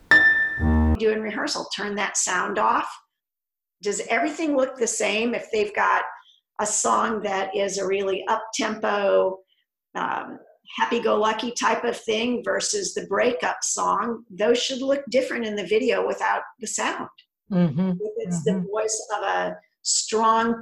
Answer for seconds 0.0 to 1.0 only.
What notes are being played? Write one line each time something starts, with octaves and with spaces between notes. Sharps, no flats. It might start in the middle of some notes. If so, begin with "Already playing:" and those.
A6
D#2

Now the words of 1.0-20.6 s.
do in rehearsal turn that sound off does everything look the same if they've got a song that is a really up tempo um, happy-go-lucky type of thing versus the breakup song those should look different in the video without the sound mm-hmm. if it's mm-hmm. the voice of a strong